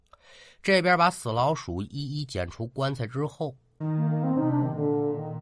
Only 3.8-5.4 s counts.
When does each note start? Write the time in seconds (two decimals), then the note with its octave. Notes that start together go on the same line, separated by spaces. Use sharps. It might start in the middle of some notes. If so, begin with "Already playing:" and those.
Already playing: D#3
3.97 A#3
4.11 A#3
4.23 C4
4.37 C3 D#4
4.50 D4
4.62 D#3
4.76 A#2 D3
5.15 D#3